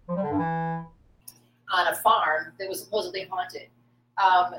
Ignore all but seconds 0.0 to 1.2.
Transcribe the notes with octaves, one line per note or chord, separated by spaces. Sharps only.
F3
G3
D3
G2
E3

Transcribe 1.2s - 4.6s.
on a farm that was supposedly haunted. Um,